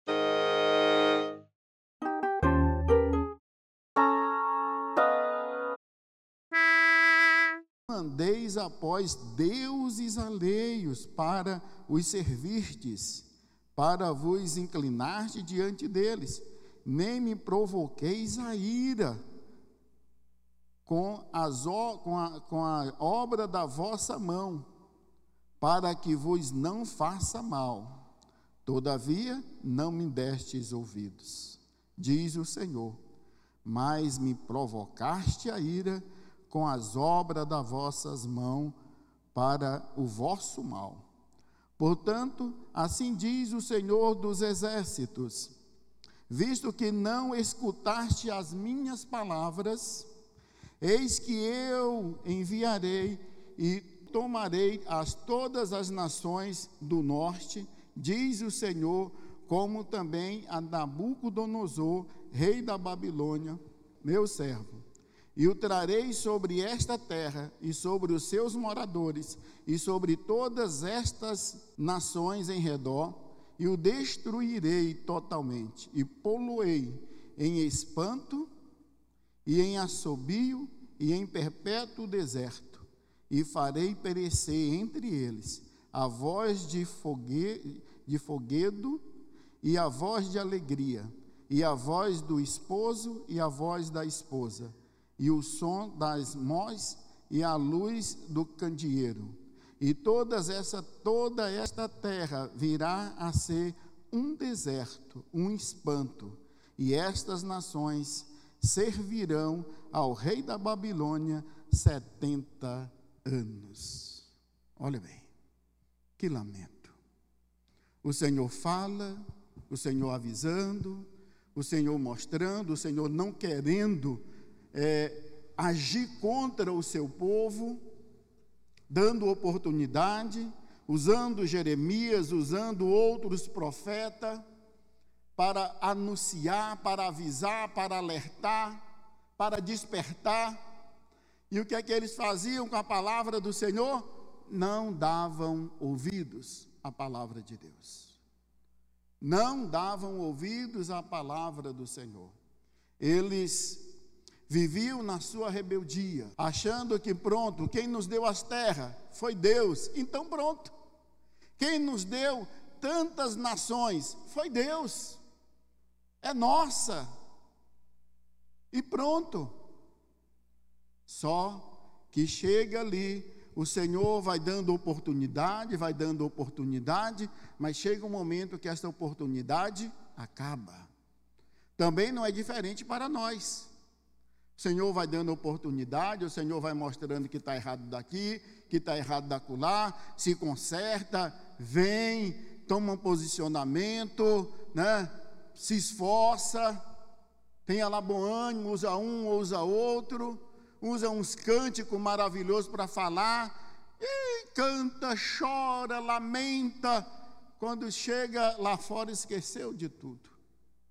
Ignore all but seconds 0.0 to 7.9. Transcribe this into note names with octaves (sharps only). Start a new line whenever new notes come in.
G#2 D#3 D#5
D#4 G4
G4
D#2 C#4 F4 G4 C5 A5
G4 A#4 B4
G#4
C#4 A4 A#5
B3 B4 D#5 F5
E4